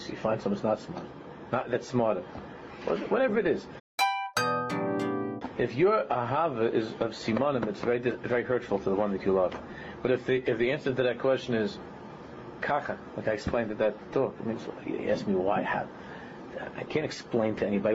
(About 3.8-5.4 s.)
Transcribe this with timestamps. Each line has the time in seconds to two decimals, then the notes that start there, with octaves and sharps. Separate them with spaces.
3.99 G5 B5
4.37 E2 B2 D5 D#6 G6
4.69 A2 C#3 E3 F#3 D4 G4
4.99 B3 F5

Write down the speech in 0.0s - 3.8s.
She finds someone who's not smart, not that's smarter. Whatever it is,